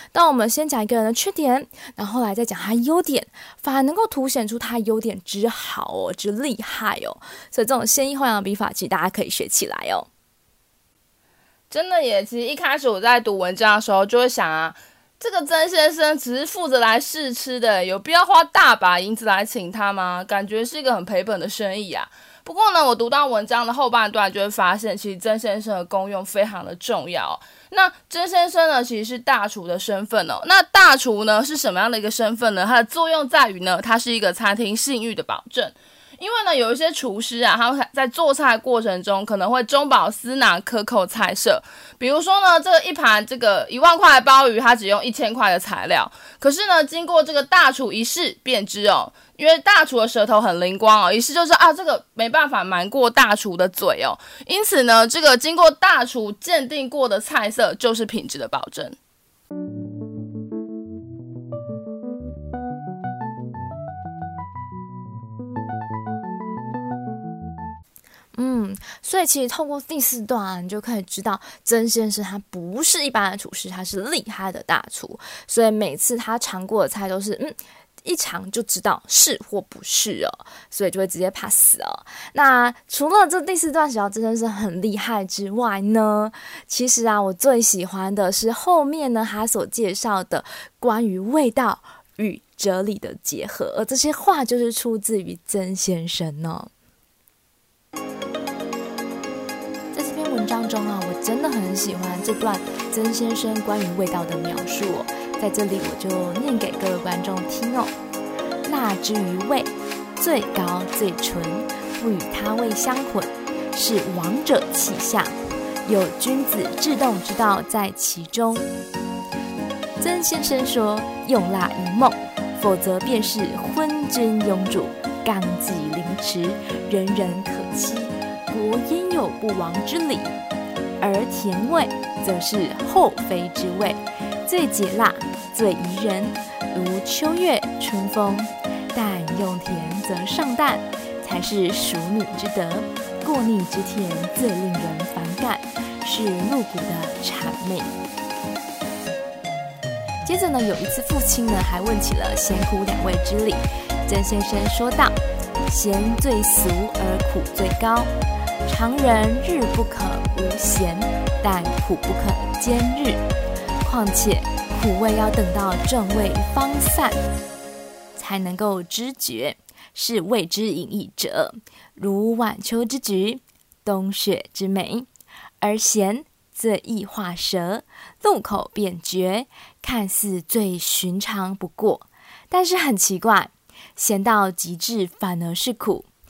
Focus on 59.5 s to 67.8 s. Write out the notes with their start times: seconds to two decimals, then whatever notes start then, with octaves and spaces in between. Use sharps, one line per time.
59.51 F#3 D4
59.68 A2
59.85 A2
60.01 A3
60.18 A2
60.35 A3
60.52 A3 E4
60.69 A3
60.85 F#2
61.02 B2
61.19 B2
61.36 B2
61.52 A2 D5
61.69 A3
61.86 A3
62.03 B3
62.20 D2
62.37 D2
62.53 B3 F#5
62.70 D3
62.87 F#3
63.04 B2 F#5
63.21 A3 A5
63.38 B2
63.54 F#2 A5
63.71 D3 E5
63.88 F#2 F#5
64.05 E3 F#5
64.21 F#2 F#5
64.38 F#2 B5
64.55 B2 B5
64.72 F#3
64.89 B2
65.06 A2
65.23 A2
65.39 B3
65.56 A2 A5
65.69 A2 F#5
65.81 A5
65.90 A2 B5
66.07 A3 F#5
66.23 F#3 A5
66.40 A3 B5
66.57 B2 A5
66.74 B3 A5
66.91 B2 F#5
67.07 A3
67.24 E3
67.41 E2
67.58 A3 A5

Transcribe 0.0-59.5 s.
当我们先讲一个人的缺点，然后来再讲他优点，反而能够凸显出他优点之好哦，之厉害哦。所以这种先抑后扬的笔法，其实大家可以学起来哦。真的耶，其实一开始我在读文章的时候，就会想啊，这个曾先生只是负责来试吃的，有必要花大把银子来请他吗？感觉是一个很赔本的生意啊。不过呢，我读到文章的后半段，就会发现，其实曾先生的功用非常的重要。那曾先生呢，其实是大厨的身份哦。那大厨呢，是什么样的一个身份呢？它的作用在于呢，它是一个餐厅信誉的保证。因为呢，有一些厨师啊，他们在做菜过程中可能会中饱私囊，克扣菜色。比如说呢，这一盘这个一万块的鲍鱼，他只用一千块的材料。可是呢，经过这个大厨一试便知哦，因为大厨的舌头很灵光哦，一试就是啊，这个没办法瞒过大厨的嘴哦。因此呢，这个经过大厨鉴定过的菜色就是品质的保证。